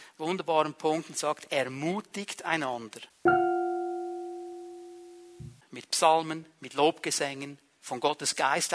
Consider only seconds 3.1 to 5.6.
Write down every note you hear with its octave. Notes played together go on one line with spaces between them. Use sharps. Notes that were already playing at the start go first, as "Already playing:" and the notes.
F4 F#5 F6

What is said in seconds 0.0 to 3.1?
wunderbaren Punkt und sagt, ermutigt einander